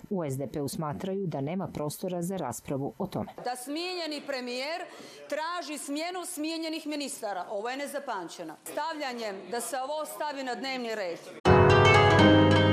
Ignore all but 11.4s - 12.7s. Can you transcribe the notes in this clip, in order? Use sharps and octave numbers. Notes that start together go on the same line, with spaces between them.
G#1 F#2 C#3 F#3 B3 F#4
G4
A4
G#4
E4
G2 D#3 G#3 C4 D#4
E4
D#4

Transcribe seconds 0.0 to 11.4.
U SDP-u smatraju da nema prostora za raspravu o tome. Da smijenjeni premijer traži smjenu smijenjenih svih ministara. Ovo je nezapančeno. Stavljanjem da se ovo stavi na dnevni red,